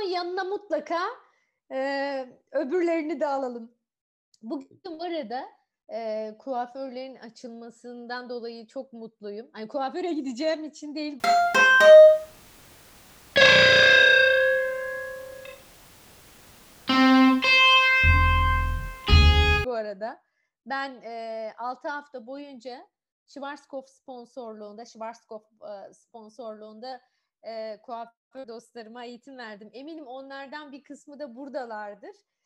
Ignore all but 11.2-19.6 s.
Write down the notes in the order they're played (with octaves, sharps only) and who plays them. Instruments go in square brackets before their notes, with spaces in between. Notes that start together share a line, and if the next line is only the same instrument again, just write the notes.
[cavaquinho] F5
C5
D#5
[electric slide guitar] C5 C#5
[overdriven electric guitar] C4
C5
[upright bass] E1 D3
[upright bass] E1 D2 [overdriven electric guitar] G#4